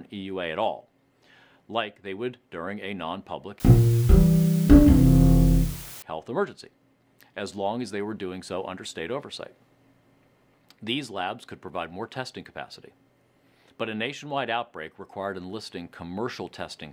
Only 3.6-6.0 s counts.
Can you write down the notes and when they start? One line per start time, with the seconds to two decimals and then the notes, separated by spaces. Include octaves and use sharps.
3.65 A#2
4.09 E3 G3
4.70 D4
4.86 F1 E3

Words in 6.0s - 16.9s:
health emergency, as long as they were doing so under state oversight. These labs could provide more testing capacity, but a nationwide outbreak required enlisting commercial testing